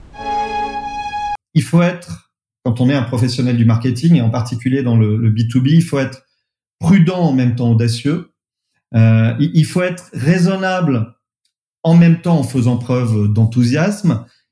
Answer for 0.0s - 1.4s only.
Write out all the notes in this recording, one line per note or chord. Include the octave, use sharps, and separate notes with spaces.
A3 C#4 G#4 G#5
G#5